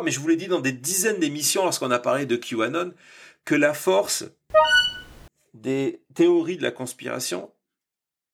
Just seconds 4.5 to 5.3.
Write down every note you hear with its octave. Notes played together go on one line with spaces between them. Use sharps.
D#5
A#5
F#6